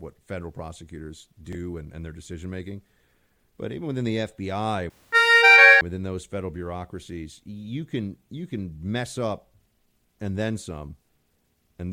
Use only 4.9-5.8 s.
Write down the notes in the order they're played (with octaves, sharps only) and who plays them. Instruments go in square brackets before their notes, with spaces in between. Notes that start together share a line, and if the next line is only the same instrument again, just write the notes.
[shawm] A#4
G5
C#5